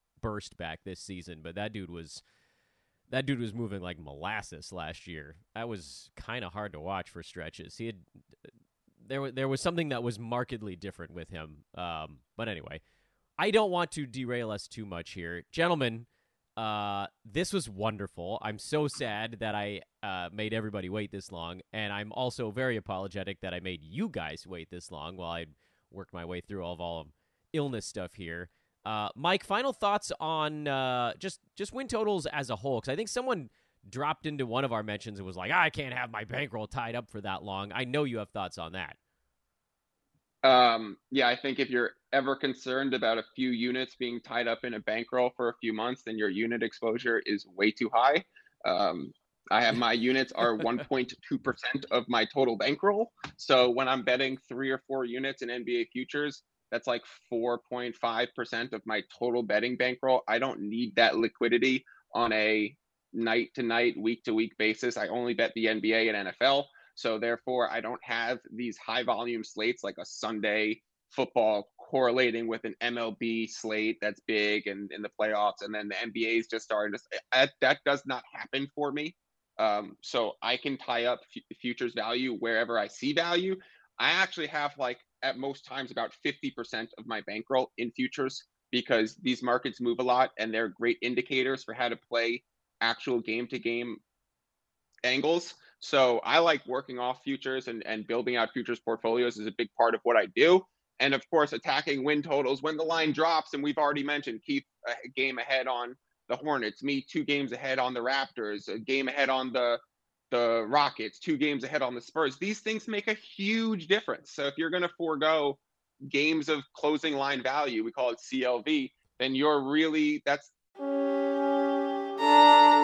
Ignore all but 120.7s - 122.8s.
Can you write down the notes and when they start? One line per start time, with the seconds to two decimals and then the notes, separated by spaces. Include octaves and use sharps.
120.81 C#4 G4
122.19 D4 A4 A#5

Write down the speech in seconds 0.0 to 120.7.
burst back this season, but that dude was that dude was moving like molasses last year. That was kind of hard to watch for stretches. He had there was there was something that was markedly different with him. Um, but anyway, I don't want to derail us too much here, gentlemen. Uh, this was wonderful. I'm so sad that I uh, made everybody wait this long, and I'm also very apologetic that I made you guys wait this long while I worked my way through all of all of illness stuff here. Uh, Mike, final thoughts on uh, just just win totals as a whole? Because I think someone dropped into one of our mentions and was like, "I can't have my bankroll tied up for that long." I know you have thoughts on that. Um, yeah, I think if you're ever concerned about a few units being tied up in a bankroll for a few months, then your unit exposure is way too high. Um, I have my units are 1.2% of my total bankroll. So when I'm betting three or four units in NBA futures, that's like 4.5% of my total betting bankroll. I don't need that liquidity on a night to night, week to week basis. I only bet the NBA and NFL. So therefore, I don't have these high volume slates like a Sunday football correlating with an MLB slate that's big and in the playoffs, and then the NBA is just starting to. That, that does not happen for me. Um, so I can tie up f- futures value wherever I see value. I actually have like at most times about 50% of my bankroll in futures because these markets move a lot and they're great indicators for how to play actual game to game angles. So I like working off futures and, and building out futures portfolios is a big part of what I do. And of course, attacking win totals when the line drops. And we've already mentioned keep a game ahead on the Hornets, me two games ahead on the Raptors, a game ahead on the the Rockets, two games ahead on the Spurs. These things make a huge difference. So if you're going to forego games of closing line value, we call it CLV, then you're really that's